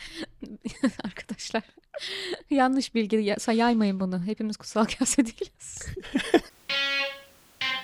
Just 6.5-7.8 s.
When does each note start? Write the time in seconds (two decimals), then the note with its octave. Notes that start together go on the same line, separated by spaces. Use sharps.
6.70 C#4
7.62 C4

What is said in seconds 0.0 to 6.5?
Arkadaşlar yanlış bilgi ya- yaymayın bunu. Hepimiz kutsal kase değiliz.